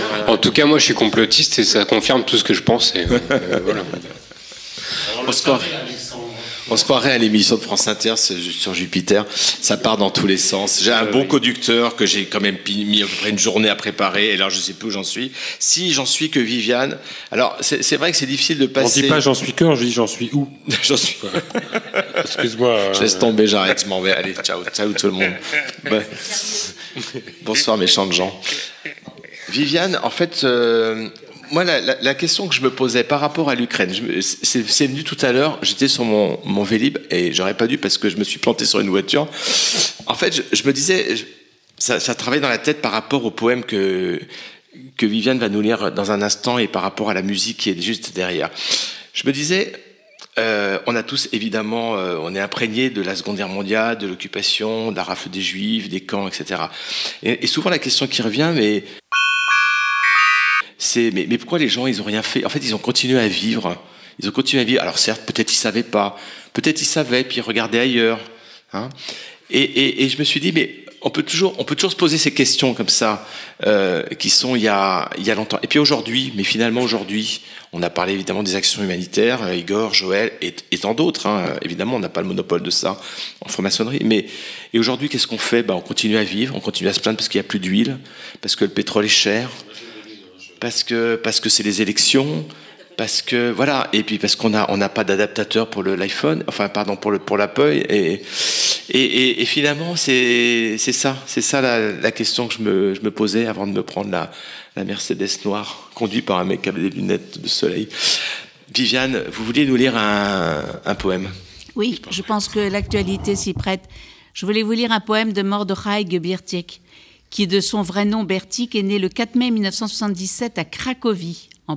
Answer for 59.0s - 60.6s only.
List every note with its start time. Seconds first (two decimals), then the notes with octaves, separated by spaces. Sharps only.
59.12 C#6 F6 F#6 D#7 E7 G7
59.48 C#6 D6 F#6 G#6 D7 E7
60.03 G6 A#6 B6 C#7 D7
60.15 D#6 A6 B6 D7 F7
60.27 B6 D#7